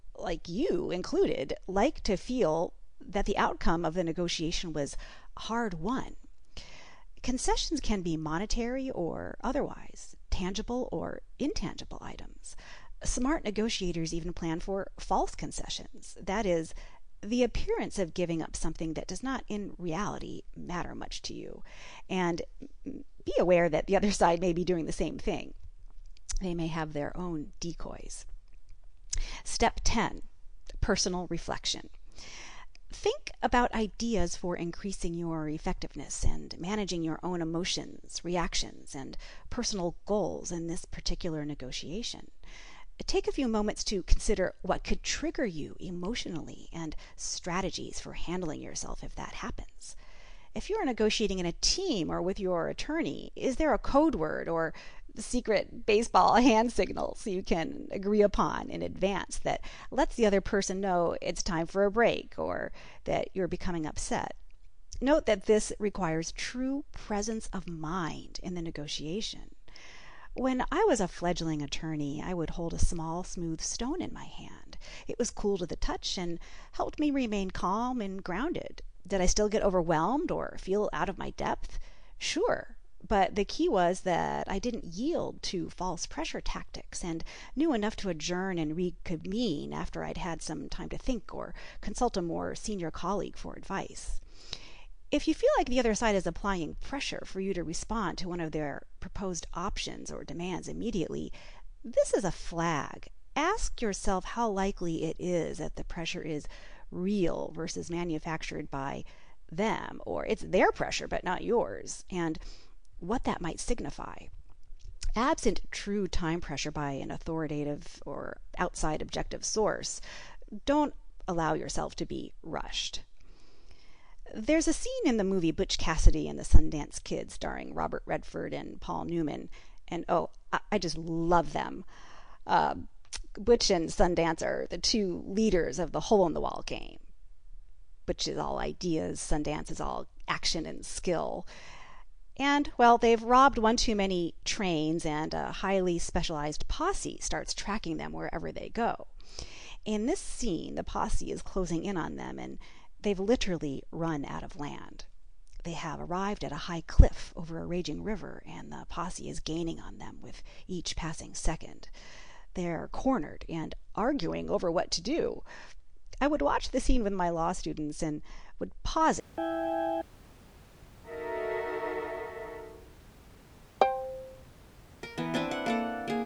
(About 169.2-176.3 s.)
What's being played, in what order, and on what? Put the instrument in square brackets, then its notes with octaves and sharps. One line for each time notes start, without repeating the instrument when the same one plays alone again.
[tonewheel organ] E4 E5 G5 G#5
[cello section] D#4 F#4 A4 A#4 E5
[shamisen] C5 G5
[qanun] A#4
E3 B3
C4 D4 E4 B4
F#5
A#3 A4 F#5
A#3 G#4